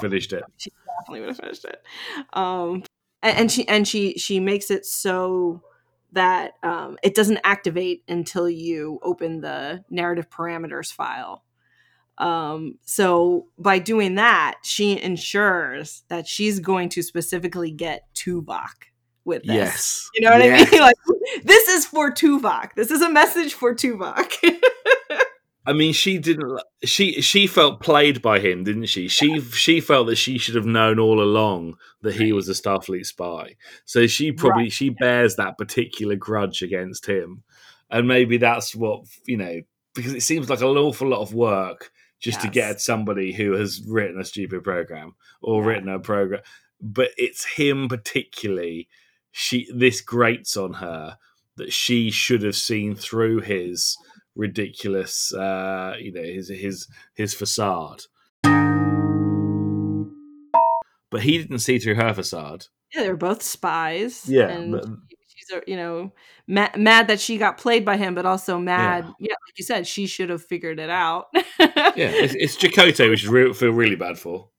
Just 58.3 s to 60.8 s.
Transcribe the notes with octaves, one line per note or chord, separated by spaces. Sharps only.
G#2 D#3 D4 D#6 A#6
E5 A#5 B5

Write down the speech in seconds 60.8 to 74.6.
but he didn't see through her facade yeah, they're both spies. Yeah, and you know mad, mad that she got played by him, but also mad. Yeah. like you said, she should have figured it out. Yeah, it's, it's Chakotay, which I re- feel really bad for.